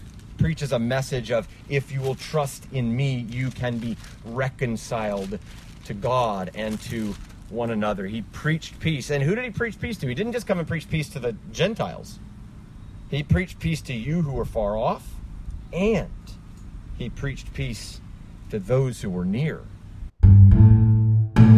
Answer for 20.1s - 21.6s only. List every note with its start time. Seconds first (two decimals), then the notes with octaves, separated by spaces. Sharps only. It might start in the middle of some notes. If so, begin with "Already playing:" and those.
20.23 G2
20.51 A2
21.36 A2